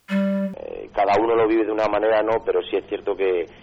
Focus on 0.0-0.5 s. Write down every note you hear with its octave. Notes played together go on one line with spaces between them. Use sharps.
G3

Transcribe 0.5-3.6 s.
eh, cada uno lo vive de una manera, no, pero sí es cierto que,